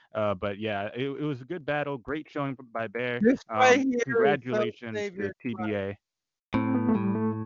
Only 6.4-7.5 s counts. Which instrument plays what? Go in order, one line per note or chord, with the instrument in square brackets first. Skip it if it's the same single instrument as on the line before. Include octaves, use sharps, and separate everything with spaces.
[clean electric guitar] A2 [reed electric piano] C4
[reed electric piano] B3
A3
[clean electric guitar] A2 [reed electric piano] G3
[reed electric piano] A3